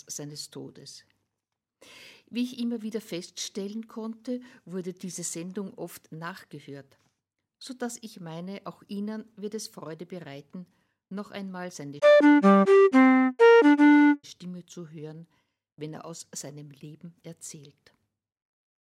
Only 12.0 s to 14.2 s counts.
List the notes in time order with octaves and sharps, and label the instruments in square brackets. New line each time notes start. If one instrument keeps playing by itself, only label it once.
[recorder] D5
D4
G3
G4
C4
A#4
D4
D4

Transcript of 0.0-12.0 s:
seines Todes. Wie ich immer wieder feststellen konnte, wurde diese Sendung oft nachgehört, so dass ich meine, auch Ihnen wird es Freude bereiten, noch einmal seine